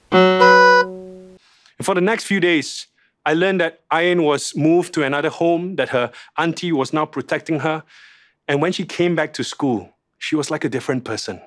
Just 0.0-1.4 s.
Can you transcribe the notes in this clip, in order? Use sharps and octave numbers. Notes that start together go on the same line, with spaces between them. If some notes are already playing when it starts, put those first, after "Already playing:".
F#3
B4